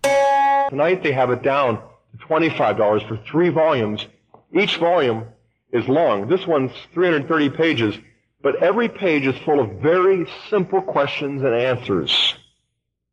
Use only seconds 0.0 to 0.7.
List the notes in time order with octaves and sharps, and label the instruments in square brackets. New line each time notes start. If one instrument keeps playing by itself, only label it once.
[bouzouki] C#4